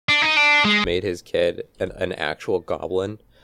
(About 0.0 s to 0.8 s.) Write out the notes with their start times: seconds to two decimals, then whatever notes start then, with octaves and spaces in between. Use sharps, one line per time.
0.09 D4
0.22 D#4
0.37 D4
0.65 G#3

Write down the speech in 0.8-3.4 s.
made his kid an, an actual goblin,